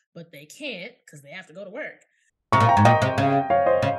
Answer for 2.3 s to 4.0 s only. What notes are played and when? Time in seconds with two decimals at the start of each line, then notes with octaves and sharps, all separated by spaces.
2.52 C3 A#5 C#6
2.60 A#2
2.69 G5 A#5
2.77 G#2
2.85 A#2 D#5 G5
3.02 C3
3.18 C#3
3.50 C#5 F5
3.66 C5 D#5
3.82 C#3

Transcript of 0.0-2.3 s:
but they can't because they have to go to work.